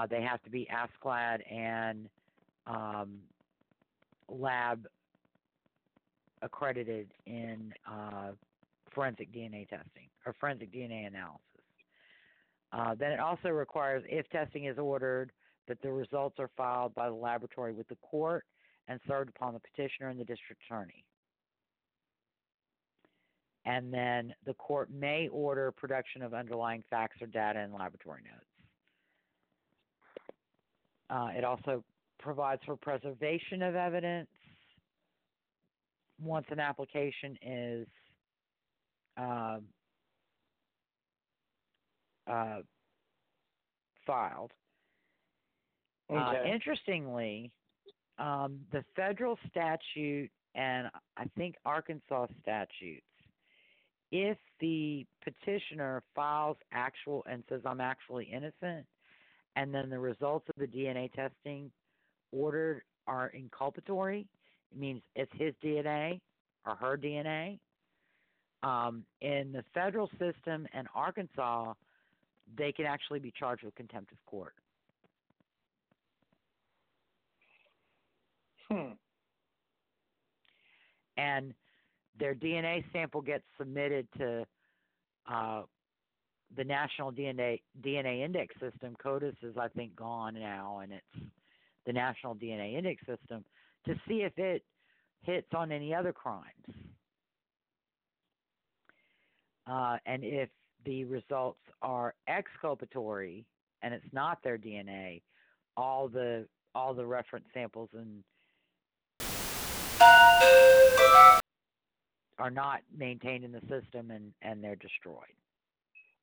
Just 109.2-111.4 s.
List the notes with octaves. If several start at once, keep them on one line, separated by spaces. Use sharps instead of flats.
F5 A#5 F#6
C5
E5 D6
F#5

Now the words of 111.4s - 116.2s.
are not maintained in the system and, and they're destroyed.